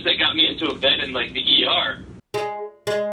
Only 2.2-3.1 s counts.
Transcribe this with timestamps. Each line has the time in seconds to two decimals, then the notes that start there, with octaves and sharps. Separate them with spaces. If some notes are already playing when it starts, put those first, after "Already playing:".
2.34 G#3
2.87 G#3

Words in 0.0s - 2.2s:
they got me into a bed in like the ER,